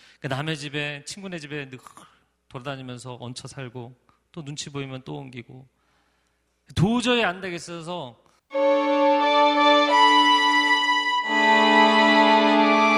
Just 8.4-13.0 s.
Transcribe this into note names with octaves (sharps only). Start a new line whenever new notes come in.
D4 A4 C#5
D5
D5
B5
A3 D4 G#4 B5
D6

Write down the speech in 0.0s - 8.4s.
그러니까 남의 집에 친구네 집에 돌아다니면서 얹혀 살고 또 눈치 보이면 또 옮기고 도저히 안 되겠어서